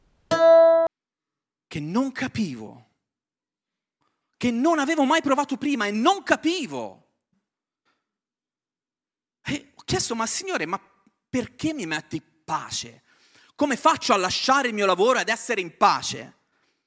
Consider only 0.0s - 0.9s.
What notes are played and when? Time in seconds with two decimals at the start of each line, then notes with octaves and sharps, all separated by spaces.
0.31 E4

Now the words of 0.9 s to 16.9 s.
che non capivo, che non avevo mai provato prima e non capivo. E ho chiesto, ma Signore, ma perché mi metti pace? Come faccio a lasciare il mio lavoro ed essere in pace?